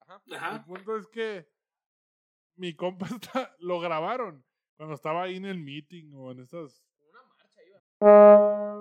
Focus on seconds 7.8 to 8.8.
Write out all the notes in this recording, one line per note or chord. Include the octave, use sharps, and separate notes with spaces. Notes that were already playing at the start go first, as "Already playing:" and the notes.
G#3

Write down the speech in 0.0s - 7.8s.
Ajá. El punto es que mi compa está, lo grabaron cuando estaba ahí en el meeting o en estas Una marcha, iba.